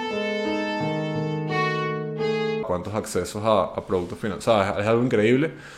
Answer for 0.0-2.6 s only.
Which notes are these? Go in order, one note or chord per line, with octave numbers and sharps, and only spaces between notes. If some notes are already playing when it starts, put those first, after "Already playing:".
Already playing: B3 A4
G#3
D#4
D#3
D#3
A3 F#4
A3
A3 G#4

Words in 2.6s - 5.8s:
¿Cuántos accesos a, productos financieros? Es, algo increíble